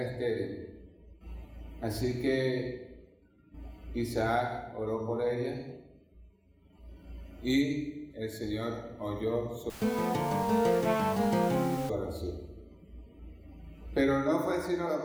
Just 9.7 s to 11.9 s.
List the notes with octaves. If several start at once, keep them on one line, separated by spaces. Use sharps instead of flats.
A3 B3
F3
D3 A#3
G2
A3
F3
D3 A3
G2
G#3 A#3
F3
C#3 C4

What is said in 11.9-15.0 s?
oración. Pero no fue sino